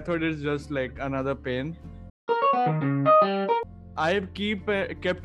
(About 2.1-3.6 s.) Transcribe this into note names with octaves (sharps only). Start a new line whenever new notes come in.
A#4
C#5
B3
D#3
C#3
D#5
G3
A#4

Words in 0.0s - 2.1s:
thought it's just like another pain.